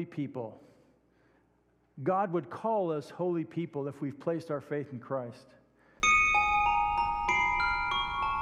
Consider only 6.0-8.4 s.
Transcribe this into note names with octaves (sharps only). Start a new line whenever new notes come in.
D#6 C#7 D#7
G#5
A#5
A#5
B5 C7 D7
F6
C#6
A5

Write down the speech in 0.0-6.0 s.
people. God would call us holy people if we've placed our faith in Christ.